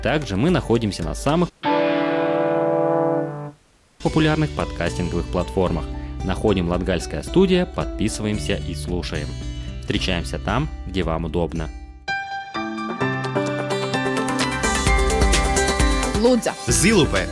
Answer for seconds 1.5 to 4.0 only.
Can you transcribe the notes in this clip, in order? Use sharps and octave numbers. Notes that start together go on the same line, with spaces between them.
D3 E3 D4 B4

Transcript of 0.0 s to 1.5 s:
также мы находимся на самых